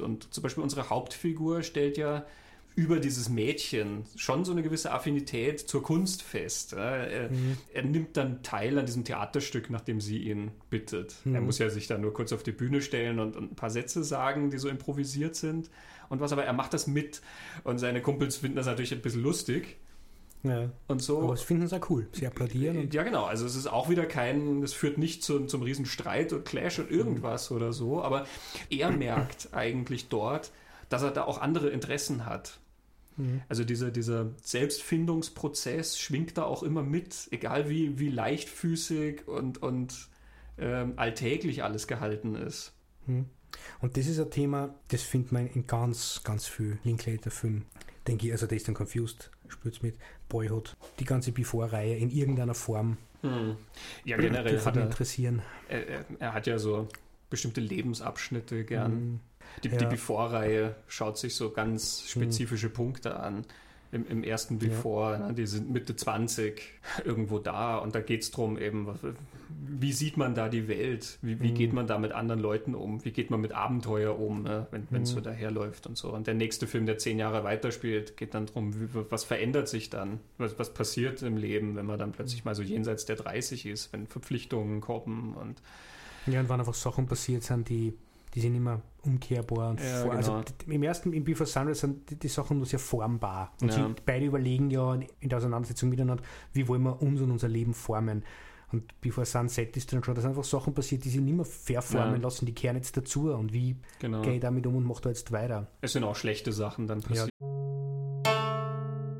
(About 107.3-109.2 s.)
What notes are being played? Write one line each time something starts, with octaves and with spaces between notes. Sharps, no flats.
C#3
A3